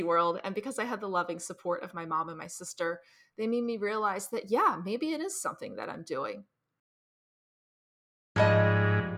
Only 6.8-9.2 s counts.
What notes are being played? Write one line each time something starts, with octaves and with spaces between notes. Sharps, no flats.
G#2 F3 G3 D#5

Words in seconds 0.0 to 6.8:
World and because I had the loving support of my mom and my sister, they made me realize that, yeah, maybe it is something that I'm doing.